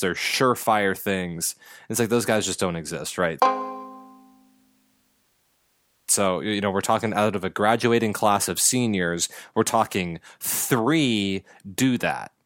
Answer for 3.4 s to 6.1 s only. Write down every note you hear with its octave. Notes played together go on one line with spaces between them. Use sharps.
G#3 C4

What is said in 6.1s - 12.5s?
So, you know, we're talking out of a graduating class of seniors, we're talking three do that.